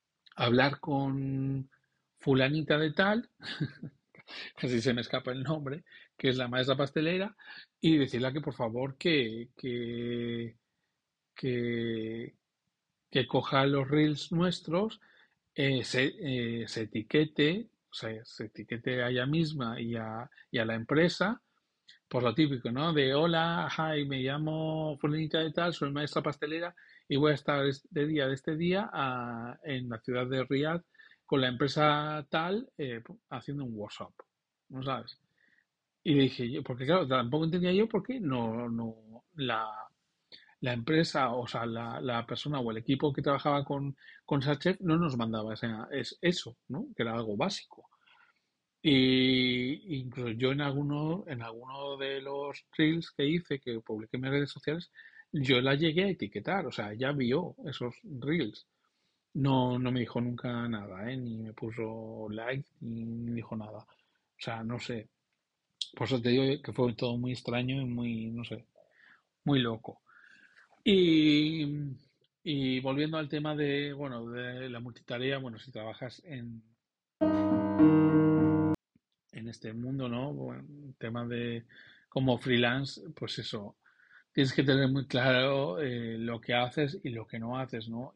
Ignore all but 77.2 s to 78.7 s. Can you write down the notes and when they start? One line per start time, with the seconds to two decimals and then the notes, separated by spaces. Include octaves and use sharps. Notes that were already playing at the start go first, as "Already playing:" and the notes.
77.21 G2 D#4
77.51 G2
77.79 D#3
78.09 D#3
78.38 G2